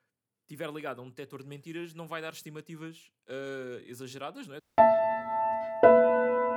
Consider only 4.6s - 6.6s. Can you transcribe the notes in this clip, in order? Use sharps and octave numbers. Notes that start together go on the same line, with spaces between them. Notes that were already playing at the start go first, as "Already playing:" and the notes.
E5 A5
B4 E5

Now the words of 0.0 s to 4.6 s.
estiver ligado a um detetor de mentiras, não vai dar estimativas ah, exageradas não é?